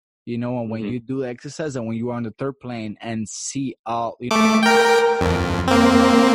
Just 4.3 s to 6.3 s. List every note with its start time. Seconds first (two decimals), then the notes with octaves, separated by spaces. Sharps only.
4.31 A3 D6
4.63 A#4 G5
5.21 F2
5.68 A#3 C4